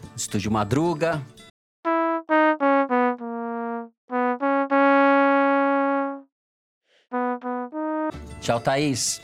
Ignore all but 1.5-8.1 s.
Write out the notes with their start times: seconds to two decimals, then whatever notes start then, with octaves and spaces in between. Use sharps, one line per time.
1.85 E4
2.30 D#4
2.61 C#4
2.90 B3
3.21 A#3
4.11 B3
4.42 C#4
4.72 C#4
7.13 B3
7.44 B3
7.74 D#4